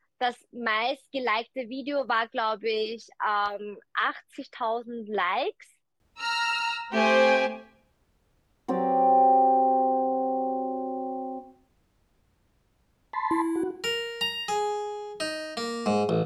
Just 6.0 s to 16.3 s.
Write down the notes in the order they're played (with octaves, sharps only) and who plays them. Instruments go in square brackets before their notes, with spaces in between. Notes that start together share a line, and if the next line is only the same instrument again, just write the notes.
[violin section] A#5 E6 F6
[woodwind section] A3 [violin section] C4 G#5 [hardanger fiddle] G4 C5
[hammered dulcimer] F#3 C4 G4 D5
[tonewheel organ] A5 B5 C6
[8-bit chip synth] E4
[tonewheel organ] F#4
[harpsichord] A#4
A#5
G#4
D#4
A#3
G#2
A1